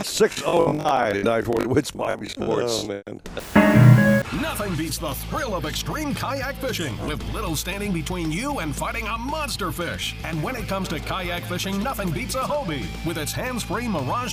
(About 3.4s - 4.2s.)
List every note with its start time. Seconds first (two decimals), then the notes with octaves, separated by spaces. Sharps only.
3.56 F#3 G#3 D4 D#4 F#4 G#4
3.72 B2 D#3 G#3 E4
3.97 G#3 C#5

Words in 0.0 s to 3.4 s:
609 940 wins Miami Sports. Oh man.